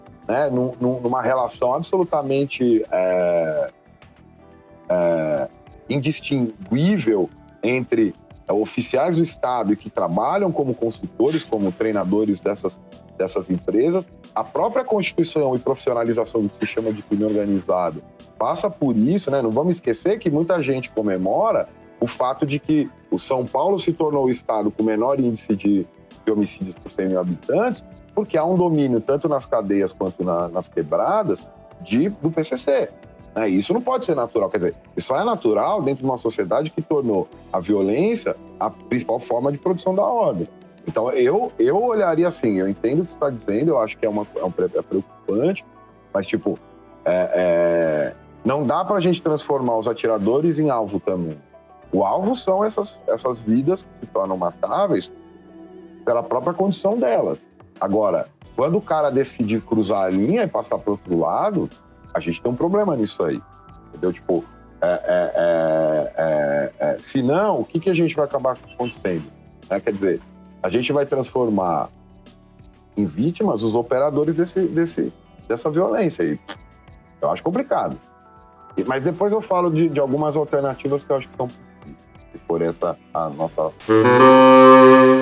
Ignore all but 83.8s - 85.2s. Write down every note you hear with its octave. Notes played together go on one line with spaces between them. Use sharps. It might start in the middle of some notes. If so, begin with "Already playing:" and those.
A2
B2
C3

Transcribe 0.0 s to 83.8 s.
né, num, numa relação absolutamente é, é, indistinguível entre é, oficiais do Estado e que trabalham como consultores, como treinadores dessas, dessas empresas. A própria constituição e profissionalização do que se chama de crime organizado passa por isso, né? Não vamos esquecer que muita gente comemora o fato de que o São Paulo se tornou o estado com menor índice de de homicídios por 100 mil habitantes, porque há um domínio, tanto nas cadeias quanto na, nas quebradas, de, do PCC. Né? Isso não pode ser natural. Quer dizer, isso só é natural dentro de uma sociedade que tornou a violência a principal forma de produção da ordem. Então, eu, eu olharia assim, eu entendo o que você está dizendo, eu acho que é, uma, é, um, é preocupante, mas, tipo, é, é, não dá para a gente transformar os atiradores em alvo também. O alvo são essas, essas vidas que se tornam matáveis pela própria condição delas. Agora, quando o cara decide cruzar a linha e passar para outro lado, a gente tem um problema nisso aí. Entendeu? Tipo, é, é, é, é, é se não, o que, que a gente vai acabar acontecendo? Né? Quer dizer, a gente vai transformar em vítimas os operadores desse, desse, dessa violência. E eu acho complicado. Mas depois eu falo de, de algumas alternativas que eu acho que são se for essa a nossa.